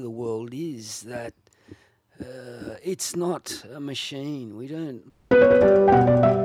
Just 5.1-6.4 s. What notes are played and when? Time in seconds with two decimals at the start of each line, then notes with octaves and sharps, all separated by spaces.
5.31 B3 B4
5.41 C#5
5.51 B4
5.61 G3 D5
5.88 G5
5.92 B2 F#5
6.07 D5
6.23 G3 E5